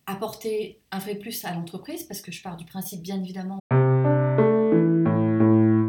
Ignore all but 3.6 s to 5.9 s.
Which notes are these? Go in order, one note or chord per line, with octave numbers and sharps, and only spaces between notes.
C3
D4
A3
E3
A2
A2